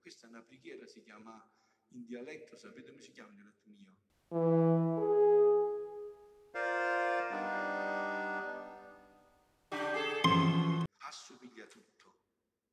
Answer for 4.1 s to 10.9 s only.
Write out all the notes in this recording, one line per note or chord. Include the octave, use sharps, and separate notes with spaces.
E3
G#4
F4 A#4 C5 D5 F5
G3 B3 D4 D#4
C#3 D4 G4
G#4 A4
B2 E3 F3 C#4 C6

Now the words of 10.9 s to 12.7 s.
Assomiglia tutto.